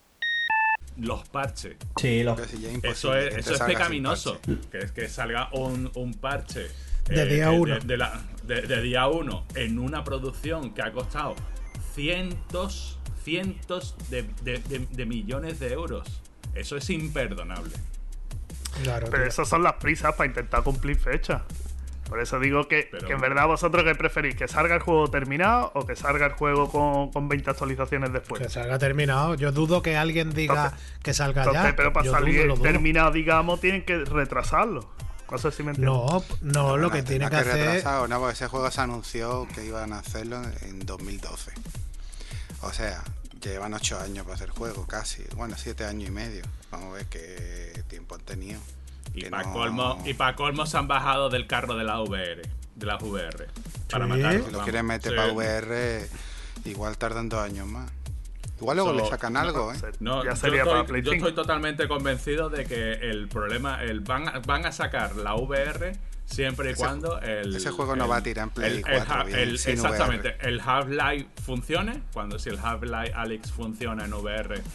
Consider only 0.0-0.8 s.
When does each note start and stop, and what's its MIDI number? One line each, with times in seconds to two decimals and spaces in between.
0.22 0.48 94
0.50 0.75 81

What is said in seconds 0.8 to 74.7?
los parches. Sí, eso es, eso es pecaminoso. Que es que salga un, parche de eh, día uno. De, día uno en una producción que ha costado cientos, cientos de, millones de euros. Eso es imperdonable. Claro, Pero esas son las prisas para intentar cumplir fechas. Por eso digo que, en verdad vosotros que preferís, que salga el juego terminado o que salga el juego con, 20 actualizaciones después. Que salga terminado. Yo dudo que alguien diga que salga ya. Pero para salir terminado, digamos, tienen que retrasarlo. No sé si me No, no, lo que tiene que, hacer. No, ese juego se anunció que iban a hacerlo en 2012. O sea, llevan 8 años para hacer juego, casi. Bueno, 7 años y medio. Vamos a ver qué tiempo han tenido. Y para colmo, y para colmo se han bajado del carro de la VR, de las VR. Para Si lo quieren meter para VR, igual tardan dos años más. Igual luego So, le sacan algo, ¿eh? No, ya yo sería estoy, para Play yo 5. estoy totalmente convencido de que el problema, el van, a- van a sacar la VR siempre y Ese- cuando el. ese juego no va a tirar en Play el- 4 el ha- bien, el- sin exactamente, el Half-Life funcione. Cuando si el Half-Life Alex funciona en VR,